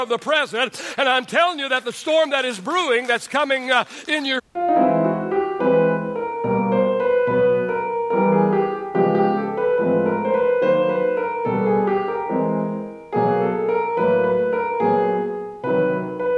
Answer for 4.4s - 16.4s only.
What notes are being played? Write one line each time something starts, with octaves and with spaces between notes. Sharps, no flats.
F4
D#4
E3 G#3 C4 E4
F#4
G4
E3 G#3 C4 B4
A#4
B2 G3 A#3 A#4
C5
B4
B2 F#3 B3 B4
A#4
E3 G3 B3 A#4
G#4
G4
C#3 F3 G#3 B3 G4
G4
A4
B4
A2 F3 G#3 C4 B4
A#4
C5
B4
D#3 F#3 A#3 C5
B4
A#4
B2 G3 B3 A4
G#4
G4
A#4
E3 G#3 C4
B2 F#3 A#3 G#4
A4
A#4
A2 F#3 A#3 B4
B4
A#4
A#2 F#3 B3 G#4
C3 D#3 F#3 B4
B4